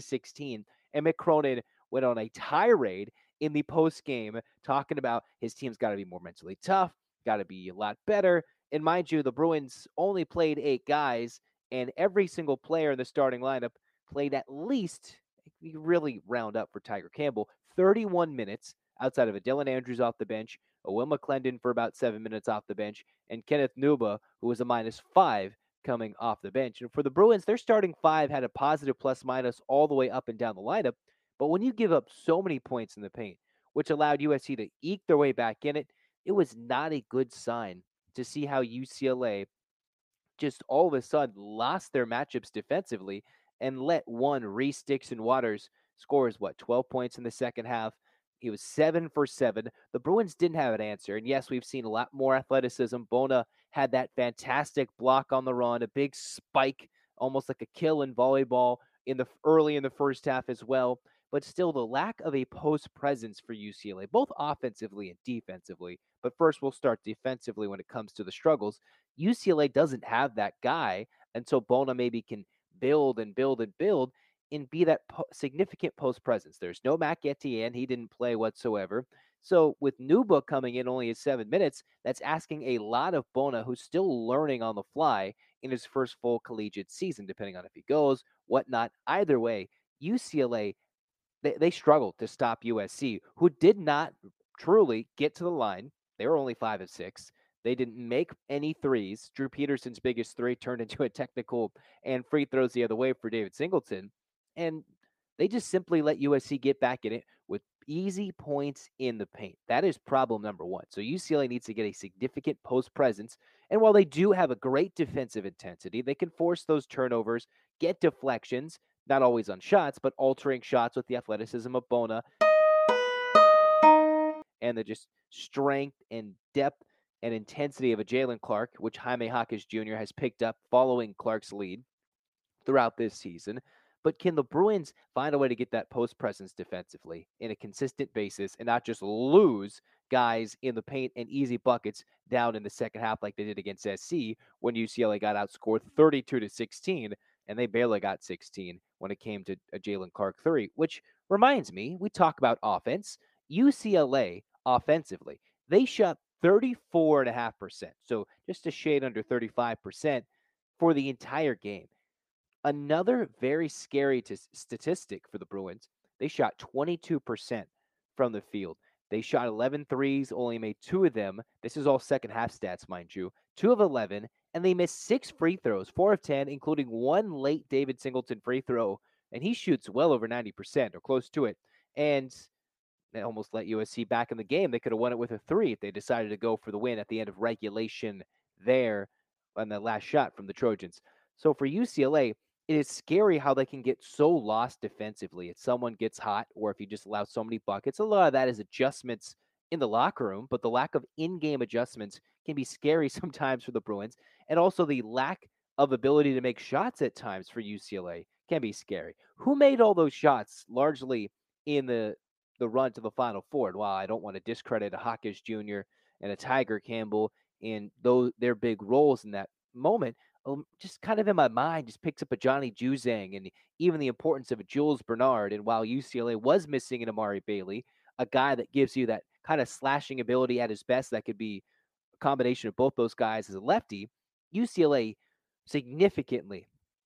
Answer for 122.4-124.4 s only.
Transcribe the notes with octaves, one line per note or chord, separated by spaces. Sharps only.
D#5
B4
D#5
D#4